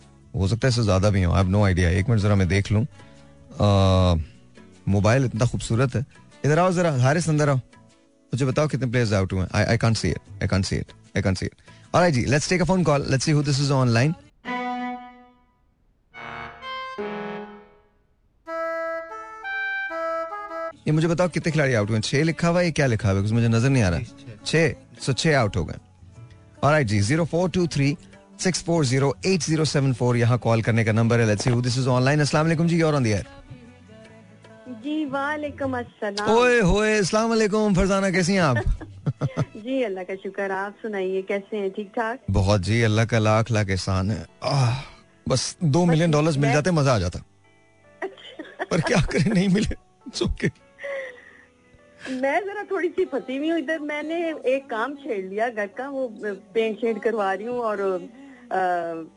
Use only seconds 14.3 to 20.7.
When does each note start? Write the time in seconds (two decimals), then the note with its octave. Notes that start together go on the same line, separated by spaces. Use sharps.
14.45 B3
16.14 D2 A#2 F#5
16.61 C5 C6
16.98 E3 F#3 G#3
18.47 E4
19.10 A4
19.44 G5
19.90 E4
20.31 G#4
20.50 E4